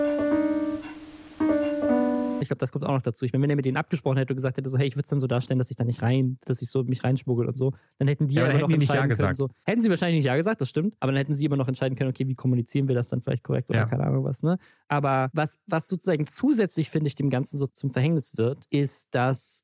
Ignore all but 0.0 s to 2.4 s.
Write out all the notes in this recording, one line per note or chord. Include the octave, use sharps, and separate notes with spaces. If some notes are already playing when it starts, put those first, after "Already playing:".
Already playing: D4
D4
D#4
D#4
D4
D4
B3